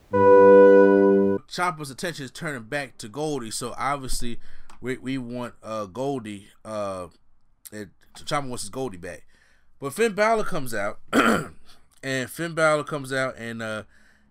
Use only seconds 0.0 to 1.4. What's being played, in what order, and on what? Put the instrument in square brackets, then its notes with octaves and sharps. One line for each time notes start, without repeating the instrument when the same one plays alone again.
[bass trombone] G2 [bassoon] B4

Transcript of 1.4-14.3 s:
Chopper's attention is turning back to Goldie. So obviously we we want uh, Goldie. Uh, Ciampa wants his Goldie back, but Finn Balor comes out, and Finn Balor comes out and uh,